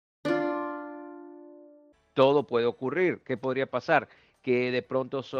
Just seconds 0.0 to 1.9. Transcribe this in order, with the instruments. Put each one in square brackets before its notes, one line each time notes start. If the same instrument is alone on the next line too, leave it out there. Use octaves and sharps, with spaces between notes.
[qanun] D4 F4